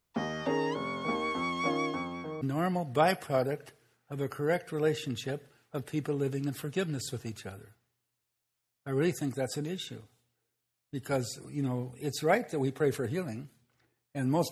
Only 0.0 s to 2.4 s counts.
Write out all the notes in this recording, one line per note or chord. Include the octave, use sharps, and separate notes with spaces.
D#2 D#5
D#3 C#4 G#4 A#5
F1 C#6
D#2 D#3
F2
D#3 C#4 F4
F2
D#3